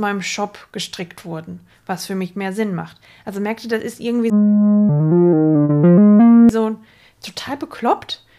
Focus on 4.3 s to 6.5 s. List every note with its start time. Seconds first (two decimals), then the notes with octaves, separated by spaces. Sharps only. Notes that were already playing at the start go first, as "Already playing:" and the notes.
Already playing: G#3
4.89 D3
5.00 D#3
5.11 F3
5.33 D#3
5.55 D3
5.69 D3
5.83 F3
5.98 G#3
6.19 A#3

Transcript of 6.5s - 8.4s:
so total bekloppt,